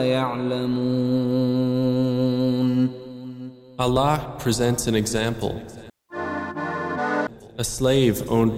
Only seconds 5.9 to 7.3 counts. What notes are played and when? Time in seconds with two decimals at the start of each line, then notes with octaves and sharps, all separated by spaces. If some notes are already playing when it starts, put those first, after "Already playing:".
6.11 F2 D#3 G#3 D4 F4
6.53 F2 D#3 G#3 D4 F4
6.95 D3 G#3 B3 D4